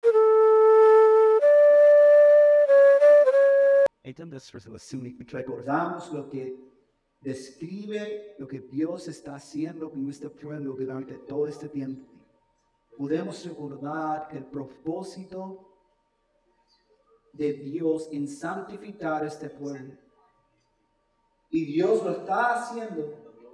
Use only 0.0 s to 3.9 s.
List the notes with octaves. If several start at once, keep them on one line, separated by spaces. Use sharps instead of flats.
A#4
A4
D5
C#5
D5
C5
C#5